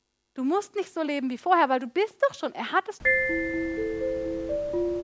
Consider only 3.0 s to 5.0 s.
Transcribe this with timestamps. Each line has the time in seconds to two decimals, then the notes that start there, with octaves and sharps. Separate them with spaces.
3.05 C5 A6 C7
3.29 E4
3.53 E4
3.77 A4
4.01 C5
4.25 E4
4.49 D5
4.73 F4